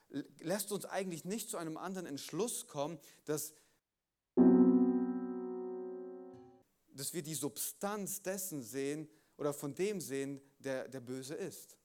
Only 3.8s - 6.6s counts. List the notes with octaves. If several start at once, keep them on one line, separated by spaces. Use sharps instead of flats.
F#3 B3 C4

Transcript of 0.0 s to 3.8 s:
lässt uns eigentlich nicht zu einem anderen Entschluss kommen, dass,